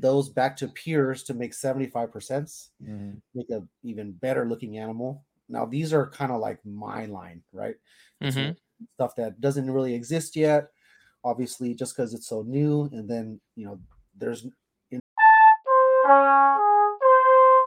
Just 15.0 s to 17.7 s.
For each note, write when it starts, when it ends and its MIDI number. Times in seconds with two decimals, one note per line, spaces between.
15.18 15.50 81
15.67 16.00 72
16.04 16.52 61
16.57 16.90 68
17.02 17.61 72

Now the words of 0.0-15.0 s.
those back to peers to make 75% Mhm. make a even better looking animal. Now these are kind of like my line, right? Mhm. Stuff that doesn't really exist yet, obviously, just because it's so new. And then you know, there's you're